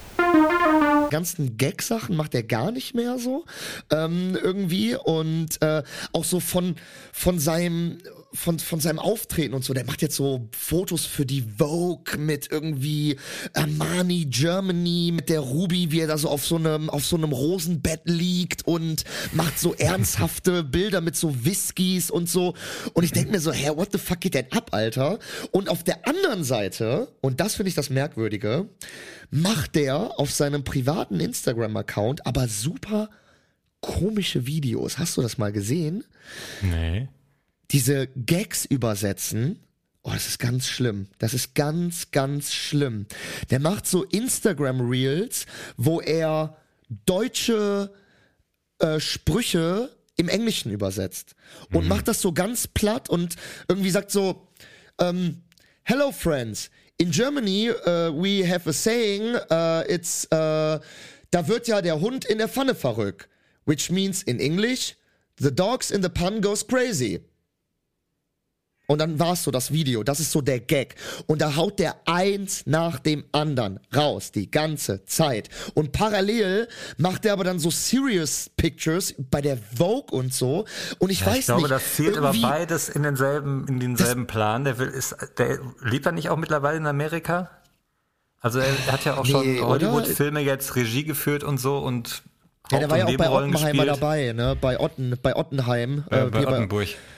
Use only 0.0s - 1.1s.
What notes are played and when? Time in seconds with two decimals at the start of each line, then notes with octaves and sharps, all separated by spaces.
0.19 F4
0.34 D#4
0.50 F4
0.60 F4
0.65 D#4
0.81 D4